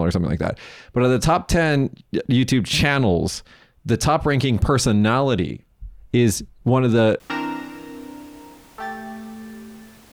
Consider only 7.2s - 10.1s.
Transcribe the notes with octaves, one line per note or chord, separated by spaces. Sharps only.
E3 C4 D4 A#4 A#5 E7
A3 G4 A6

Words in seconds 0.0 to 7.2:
or something like that. But of the top ten YouTube channels, the top ranking personality is one of the.